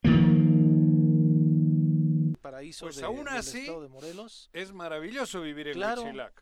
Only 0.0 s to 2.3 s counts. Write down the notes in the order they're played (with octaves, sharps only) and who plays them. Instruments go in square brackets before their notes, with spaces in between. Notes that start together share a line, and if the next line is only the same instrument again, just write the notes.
[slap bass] D#3 F3 A#3